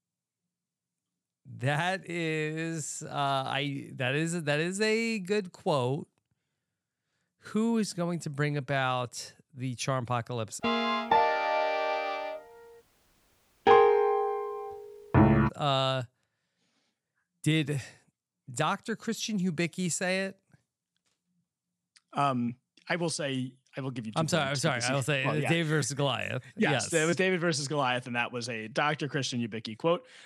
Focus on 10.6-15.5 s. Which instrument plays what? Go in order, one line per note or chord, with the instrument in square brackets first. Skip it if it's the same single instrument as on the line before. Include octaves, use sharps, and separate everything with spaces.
[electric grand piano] A#3 [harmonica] G#4 E5 F5 [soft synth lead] C6
[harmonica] D4 G4 [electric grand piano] A#4 F5 [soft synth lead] D#5 [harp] A5
[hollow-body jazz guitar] G#4 A#4 [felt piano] G5 C6
[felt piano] C#2 A2